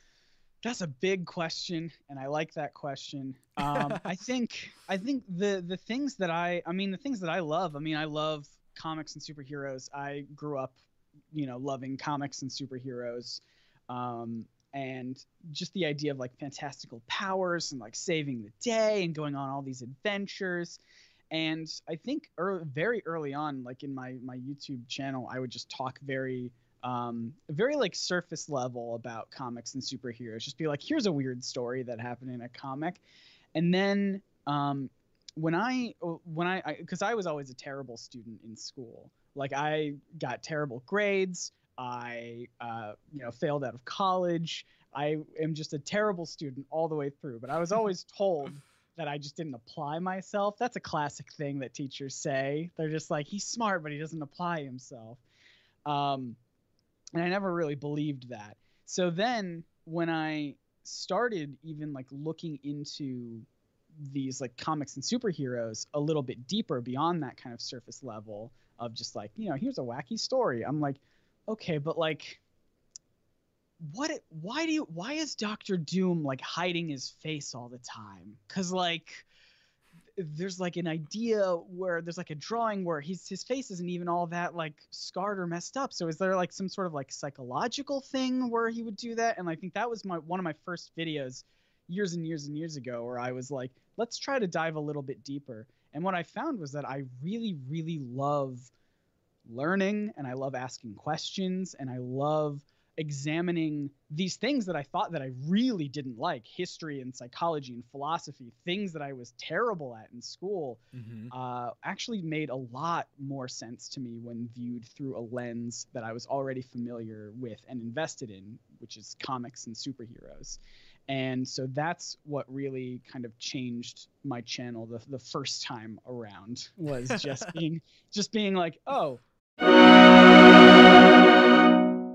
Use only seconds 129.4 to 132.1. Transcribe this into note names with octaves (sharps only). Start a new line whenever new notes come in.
F#3 B3 D#4 D#5 F#5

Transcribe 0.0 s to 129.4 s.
That's a big question, and I like that question. Um, I think I think the the things that I I mean the things that I love. I mean I love comics and superheroes. I grew up you know loving comics and superheroes um, and just the idea of like fantastical powers and like saving the day and going on all these adventures and i think early, very early on like in my my youtube channel i would just talk very um, very like surface level about comics and superheroes just be like here's a weird story that happened in a comic and then um, when i when i because I, I was always a terrible student in school like I got terrible grades. I, uh, you know, failed out of college. I am just a terrible student all the way through. But I was always told that I just didn't apply myself. That's a classic thing that teachers say. They're just like, he's smart, but he doesn't apply himself. Um, and I never really believed that. So then when I started even like looking into these like comics and superheroes a little bit deeper beyond that kind of surface level of just like you know here's a wacky story i'm like okay but like what why do you why is Doctor Doom like hiding his face all the time? Cuz like there's like an idea where there's like a drawing where he's his face isn't even all that like scarred or messed up. So is there like some sort of like psychological thing where he would do that? And I think that was my one of my first videos years and years and years ago where I was like, let's try to dive a little bit deeper. And what I found was that I really really love learning and I love asking questions and I love examining these things that I thought that I really didn't like history and psychology and philosophy, things that I was terrible at in school, mm-hmm. uh, actually made a lot more sense to me when viewed through a lens that I was already familiar with and invested in, which is comics and superheroes. And so that's what really kind of changed my channel the, the first time around was just being just being like, oh,